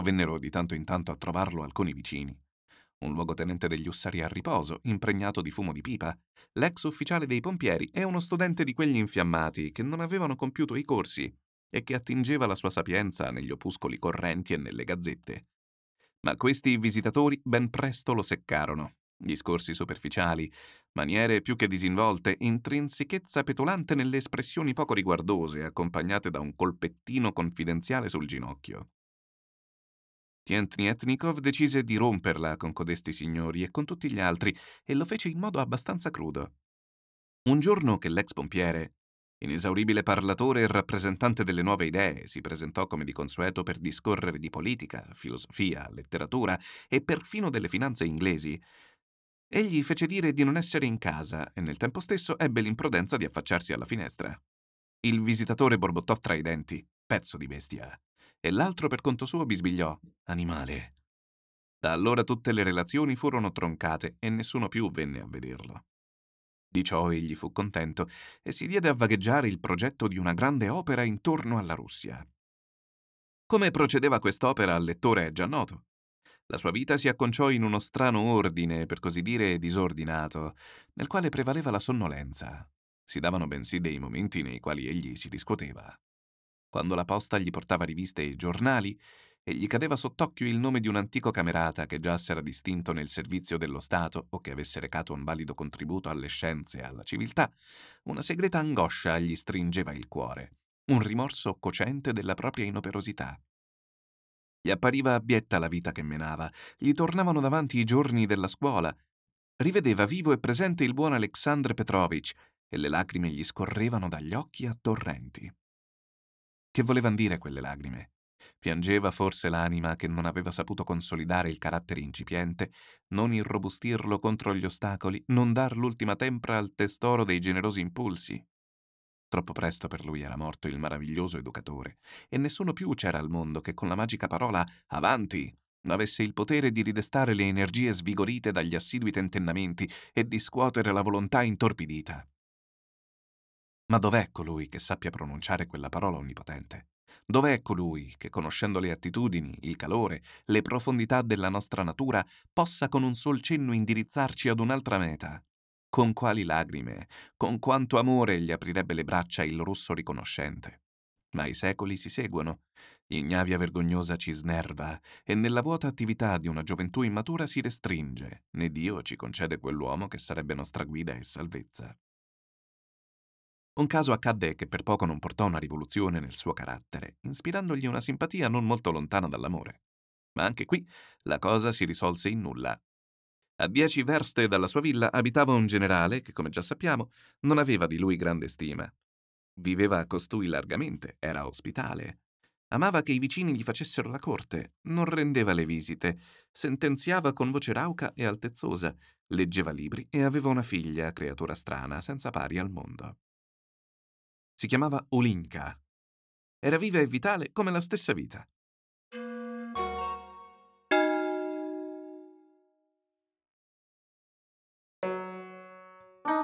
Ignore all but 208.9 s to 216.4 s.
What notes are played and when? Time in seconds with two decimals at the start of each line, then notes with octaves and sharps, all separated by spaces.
209.12 A#3 B4
209.75 D2 G3 F#4 A#4 F#5 C#6
209.98 C5 A#5
210.91 D#4 F#4 D#5 G#5 F6
215.03 F#3
216.25 D4 D#4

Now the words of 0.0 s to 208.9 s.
vennero di tanto in tanto a trovarlo alcuni vicini. Un luogotenente degli ussari a riposo, impregnato di fumo di pipa, l'ex ufficiale dei pompieri e uno studente di quegli infiammati che non avevano compiuto i corsi e che attingeva la sua sapienza negli opuscoli correnti e nelle gazzette. Ma questi visitatori ben presto lo seccarono discorsi superficiali, maniere più che disinvolte, intrinsichezza petulante nelle espressioni poco riguardose, accompagnate da un colpettino confidenziale sul ginocchio. Tientnietnikov decise di romperla con codesti signori e con tutti gli altri, e lo fece in modo abbastanza crudo. Un giorno che l'ex pompiere, inesauribile parlatore e rappresentante delle nuove idee, si presentò come di consueto per discorrere di politica, filosofia, letteratura e perfino delle finanze inglesi, Egli fece dire di non essere in casa e nel tempo stesso ebbe l'imprudenza di affacciarsi alla finestra. Il visitatore borbottò tra i denti, pezzo di bestia, e l'altro per conto suo bisbigliò, animale. Da allora tutte le relazioni furono troncate e nessuno più venne a vederlo. Di ciò egli fu contento e si diede a vagheggiare il progetto di una grande opera intorno alla Russia. Come procedeva quest'opera al lettore è già noto. La sua vita si acconciò in uno strano ordine, per così dire disordinato, nel quale prevaleva la sonnolenza. Si davano bensì dei momenti nei quali egli si riscuoteva. Quando la posta gli portava riviste e giornali, e gli cadeva sott'occhio il nome di un antico camerata che già s'era distinto nel servizio dello Stato o che avesse recato un valido contributo alle scienze e alla civiltà, una segreta angoscia gli stringeva il cuore, un rimorso cocente della propria inoperosità. Gli appariva abietta la vita che menava, gli tornavano davanti i giorni della scuola. Rivedeva vivo e presente il buon Alexandre Petrovich e le lacrime gli scorrevano dagli occhi a torrenti. Che volevan dire quelle lagrime? Piangeva forse l'anima che non aveva saputo consolidare il carattere incipiente, non irrobustirlo contro gli ostacoli, non dar l'ultima tempra al testoro dei generosi impulsi. Troppo presto per lui era morto il meraviglioso educatore, e nessuno più c'era al mondo che con la magica parola Avanti! avesse il potere di ridestare le energie svigorite dagli assidui tentennamenti e di scuotere la volontà intorpidita. Ma dov'è colui che sappia pronunciare quella parola onnipotente? Dov'è colui che, conoscendo le attitudini, il calore, le profondità della nostra natura, possa con un sol cenno indirizzarci ad un'altra meta, con quali lagrime, con quanto amore gli aprirebbe le braccia il russo riconoscente. Ma i secoli si seguono, l'ignavia vergognosa ci snerva e nella vuota attività di una gioventù immatura si restringe, né Dio ci concede quell'uomo che sarebbe nostra guida e salvezza. Un caso accadde che per poco non portò una rivoluzione nel suo carattere, ispirandogli una simpatia non molto lontana dall'amore. Ma anche qui la cosa si risolse in nulla a dieci verste dalla sua villa abitava un generale che, come già sappiamo, non aveva di lui grande stima. Viveva a costui largamente, era ospitale. Amava che i vicini gli facessero la corte, non rendeva le visite, sentenziava con voce rauca e altezzosa, leggeva libri e aveva una figlia, creatura strana, senza pari al mondo. Si chiamava Ulinka. Era viva e vitale come la stessa vita.